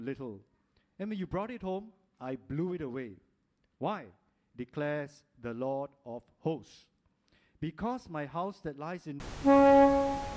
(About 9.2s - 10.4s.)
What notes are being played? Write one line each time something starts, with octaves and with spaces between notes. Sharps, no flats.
C#4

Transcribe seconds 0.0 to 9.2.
little. And when you brought it home, I blew it away. Why? declares the Lord of hosts. Because my house that lies in